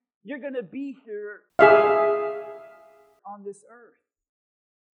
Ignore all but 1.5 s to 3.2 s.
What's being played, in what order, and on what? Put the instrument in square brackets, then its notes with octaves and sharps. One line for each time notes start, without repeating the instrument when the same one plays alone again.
[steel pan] G#4 E5 F5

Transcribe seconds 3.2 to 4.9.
on this earth.